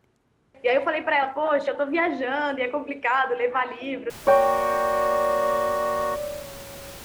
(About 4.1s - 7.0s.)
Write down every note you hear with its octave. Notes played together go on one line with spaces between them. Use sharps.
A#3 F#4 C#5 D5 G5